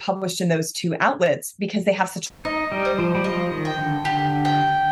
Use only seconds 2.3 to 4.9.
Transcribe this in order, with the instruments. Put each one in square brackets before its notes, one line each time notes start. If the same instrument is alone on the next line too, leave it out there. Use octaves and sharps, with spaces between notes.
[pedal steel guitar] D#4 [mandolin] D#5
[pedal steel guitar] G3
[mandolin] C5
[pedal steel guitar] F3
G3
[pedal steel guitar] F3 [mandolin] D#5
[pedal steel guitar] D#3
[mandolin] G5
[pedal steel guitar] D3
[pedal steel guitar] D3 [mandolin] G4
[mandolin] G5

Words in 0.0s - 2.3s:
published in those two outlets because they have such